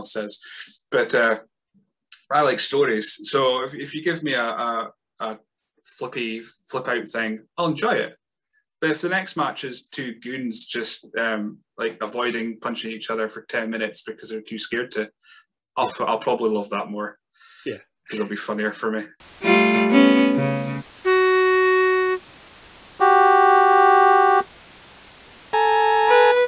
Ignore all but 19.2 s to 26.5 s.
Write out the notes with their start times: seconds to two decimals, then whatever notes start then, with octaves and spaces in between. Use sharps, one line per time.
19.43 G3 A3 F4
19.90 B3 C#4
20.36 C#3
21.05 F#4
23.00 F#4 G4
25.53 A4 G#5 A#5
26.08 B4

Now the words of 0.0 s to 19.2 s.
else says, but uh, I like stories. So if, if you give me a, a, a flippy flip out thing, I'll enjoy it. But if the next match is two goons just um, like avoiding punching each other for ten minutes because they're too scared to, I'll, I'll probably love that more. Yeah, because it'll be funnier for me